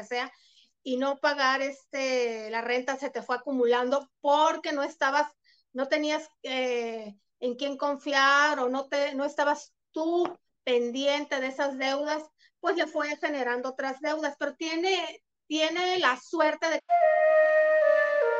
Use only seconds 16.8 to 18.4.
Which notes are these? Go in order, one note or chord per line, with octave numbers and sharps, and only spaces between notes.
F5
D#5
D5
A#4